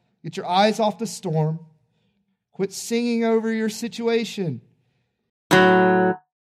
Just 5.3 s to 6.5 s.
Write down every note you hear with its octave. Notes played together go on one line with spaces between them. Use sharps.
A2 F#3